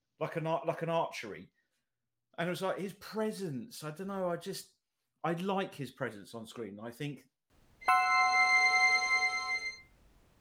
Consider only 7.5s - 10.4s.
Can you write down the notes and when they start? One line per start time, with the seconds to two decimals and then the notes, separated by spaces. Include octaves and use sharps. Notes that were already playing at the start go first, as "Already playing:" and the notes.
7.88 F#5 C6 E6 C7